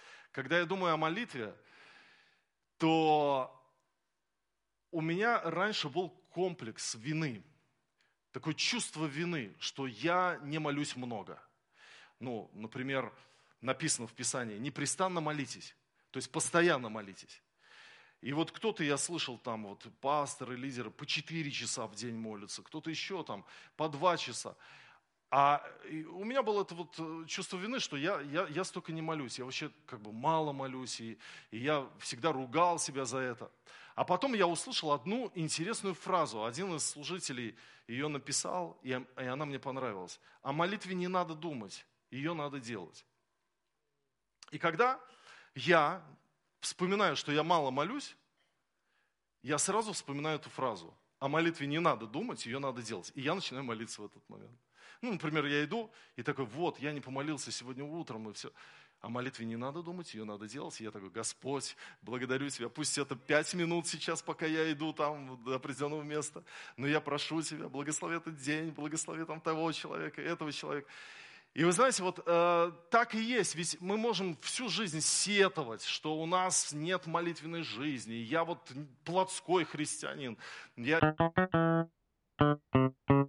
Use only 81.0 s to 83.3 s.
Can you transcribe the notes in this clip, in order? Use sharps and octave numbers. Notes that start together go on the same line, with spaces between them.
D#3
E3
F#3
E3
D3
C3
C#3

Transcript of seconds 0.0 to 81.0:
когда я думаю о молитве, то у меня раньше был комплекс вины, такое чувство вины, что я не молюсь много. Ну, например, написано в Писании, непрестанно молитесь, то есть постоянно молитесь. И вот кто-то, я слышал, там вот пасторы, лидеры по 4 часа в день молятся, кто-то еще там по 2 часа. А у меня было это вот э, чувство вины, что я, я, я столько не молюсь, я вообще как бы мало молюсь, и, и я всегда ругал себя за это. А потом я услышал одну интересную фразу. Один из служителей ее написал, и, и она мне понравилась. О молитве не надо думать, ее надо делать. И когда я вспоминаю, что я мало молюсь, я сразу вспоминаю эту фразу. О молитве не надо думать, ее надо делать. И я начинаю молиться в этот момент. Ну, например, я иду и такой, вот, я не помолился сегодня утром, и все. О молитве не надо думать, ее надо делать. И я такой, Господь, благодарю Тебя, пусть это пять минут сейчас, пока я иду там до определенного места, но я прошу Тебя, благослови этот день, благослови там того человека, этого человека. И вы знаете, вот э, так и есть, ведь мы можем всю жизнь сетовать, что у нас нет молитвенной жизни, я вот плотской христианин, я,